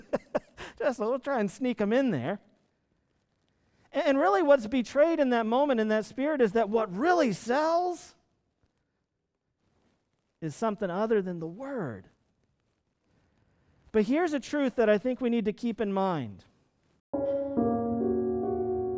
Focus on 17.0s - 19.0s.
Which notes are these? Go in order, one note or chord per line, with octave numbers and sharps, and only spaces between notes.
C#4
A#3
F#4
F#4